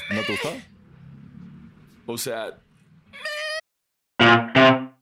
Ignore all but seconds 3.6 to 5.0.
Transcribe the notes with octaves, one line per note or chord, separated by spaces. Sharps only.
A#2
C3